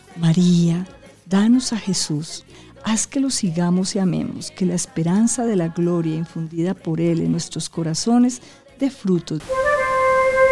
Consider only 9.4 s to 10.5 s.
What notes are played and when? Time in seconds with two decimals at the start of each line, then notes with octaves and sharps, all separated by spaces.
9.50 C5
9.63 D5
9.76 C5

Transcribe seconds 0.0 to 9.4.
María, danos a Jesús. Haz que lo sigamos y amemos, que la esperanza de la gloria infundida por Él en nuestros corazones de frutos